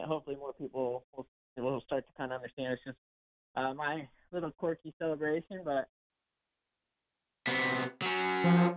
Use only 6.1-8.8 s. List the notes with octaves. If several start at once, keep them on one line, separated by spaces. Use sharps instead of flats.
C3 B3
F#3 C#4
F3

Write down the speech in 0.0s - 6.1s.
Hopefully, more people will will start to kind of understand. It's just uh, my little quirky celebration, but